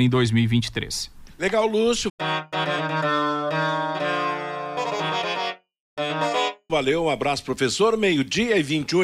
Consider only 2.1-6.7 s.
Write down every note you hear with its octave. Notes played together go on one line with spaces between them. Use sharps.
D#3 F#3
D#3 F#3
D3 F3
D#3
D#3
D3
D#3
F#3
D3 F3
B3
A#3
G#3
D#3 F#3
F#3 A#3
F3 G#3
F#3 A#3
D3
D#3
A#3 D4
G#3 B3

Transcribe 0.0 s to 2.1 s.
em 2023. Legal, Lúcio,